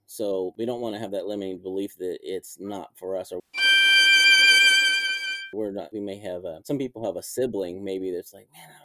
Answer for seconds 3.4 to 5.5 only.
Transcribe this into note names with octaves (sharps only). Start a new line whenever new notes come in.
G6 D7